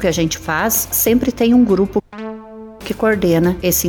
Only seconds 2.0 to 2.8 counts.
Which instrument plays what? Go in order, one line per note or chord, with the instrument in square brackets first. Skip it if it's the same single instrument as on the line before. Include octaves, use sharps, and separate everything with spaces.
[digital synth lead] G#3
A3